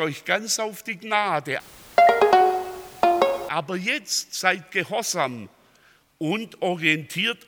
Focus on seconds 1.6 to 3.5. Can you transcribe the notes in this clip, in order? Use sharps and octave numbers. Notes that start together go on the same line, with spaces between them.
F5
A#4
G#4
F#4
F4
C#5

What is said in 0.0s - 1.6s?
euch ganz auf die Gnade,